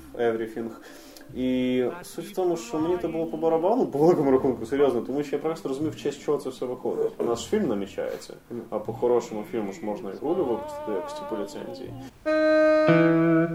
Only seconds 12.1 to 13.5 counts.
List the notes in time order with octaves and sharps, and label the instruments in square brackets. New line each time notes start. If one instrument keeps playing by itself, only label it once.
[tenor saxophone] D#4
[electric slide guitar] E3